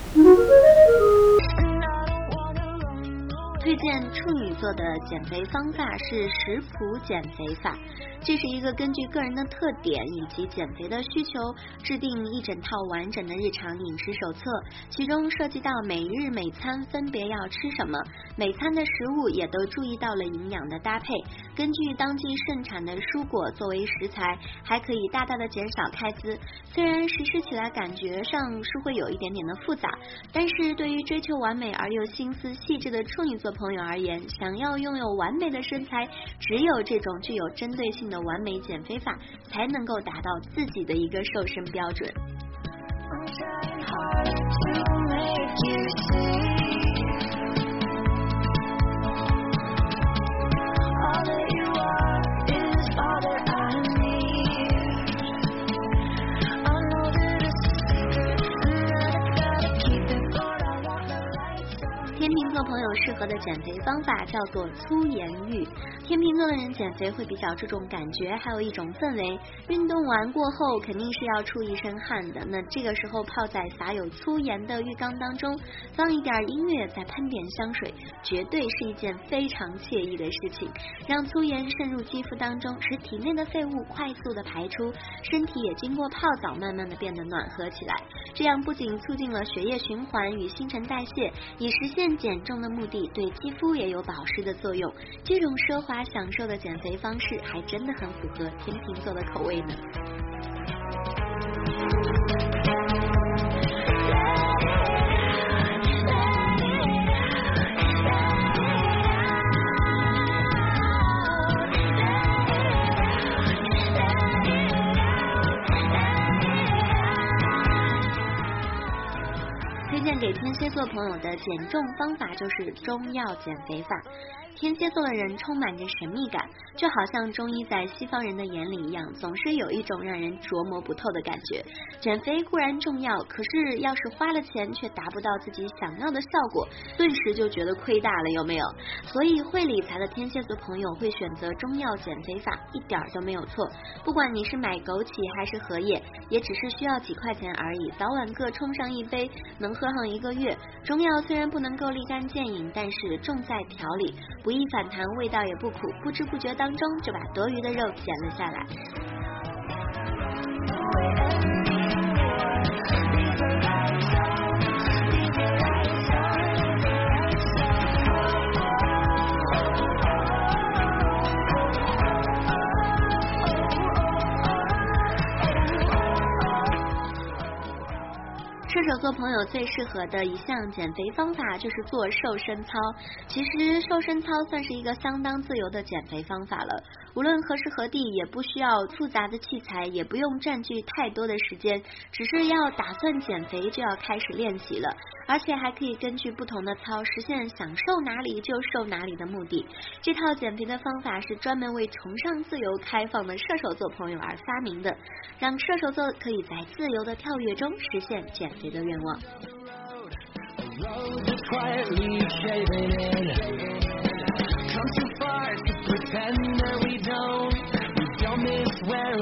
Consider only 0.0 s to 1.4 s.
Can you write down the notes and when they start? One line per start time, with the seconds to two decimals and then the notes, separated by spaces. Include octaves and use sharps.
0.15 D#4
0.24 F#4
0.37 A#4
0.49 C#5
0.62 D#5
0.74 D#5
0.87 A#4
0.99 G#4